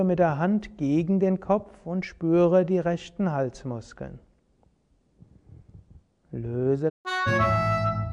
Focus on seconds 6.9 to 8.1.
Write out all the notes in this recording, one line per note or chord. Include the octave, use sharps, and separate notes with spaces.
F#4
A2 F3 C#5
A1 E2 G#2 E5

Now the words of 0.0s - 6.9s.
mit der Hand gegen den Kopf und spüre die rechten Halsmuskeln. Löse